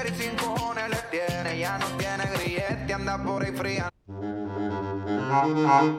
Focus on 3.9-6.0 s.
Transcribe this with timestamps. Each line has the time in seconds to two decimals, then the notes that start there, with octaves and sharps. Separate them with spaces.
4.08 G2
4.20 G#2
4.32 G#2
4.45 G2
4.56 G#2
4.69 G2
4.81 G2
4.93 G2
5.06 G#2
5.17 C3
5.30 C#3
5.42 D#3
5.54 D#3
5.66 C#3
5.78 D#3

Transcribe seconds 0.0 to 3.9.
por ahí fría.